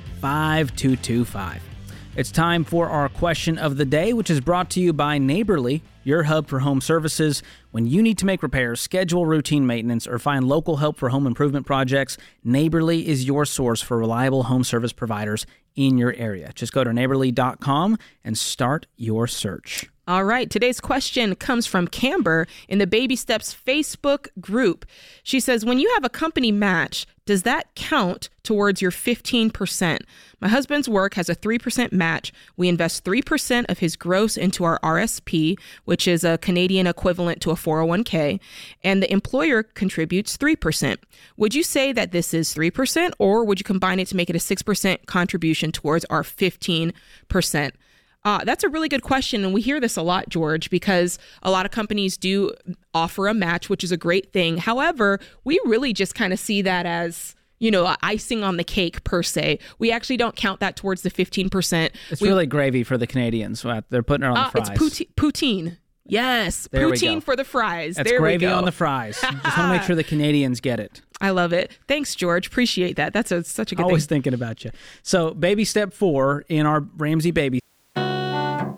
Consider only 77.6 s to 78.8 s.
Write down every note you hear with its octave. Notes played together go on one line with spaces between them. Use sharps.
C#2 F#4
D4
C#2 F#2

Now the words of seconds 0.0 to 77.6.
5225. It's time for our question of the day, which is brought to you by Neighborly, your hub for home services. When you need to make repairs, schedule routine maintenance, or find local help for home improvement projects, Neighborly is your source for reliable home service providers in your area. Just go to neighborly.com and start your search. All right. Today's question comes from Camber in the Baby Steps Facebook group. She says, When you have a company match, does that count towards your 15%? My husband's work has a 3% match. We invest 3% of his gross into our RSP, which is a Canadian equivalent to a 401k, and the employer contributes 3%. Would you say that this is 3%, or would you combine it to make it a 6% contribution towards our 15%? Uh, that's a really good question. And we hear this a lot, George, because a lot of companies do offer a match, which is a great thing. However, we really just kind of see that as, you know, icing on the cake per se. We actually don't count that towards the 15%. It's We- really gravy for the Canadians. They're putting it on uh, the it's fries. poutine. poutine. Yes, There poutine for the fries. That's there gravy we go. on the fries. Just want to make sure the Canadians get it. I love it. Thanks, George. Appreciate that. That's a, such a good thing. Always thing. thinking about you. So, baby step four in our Ramsey baby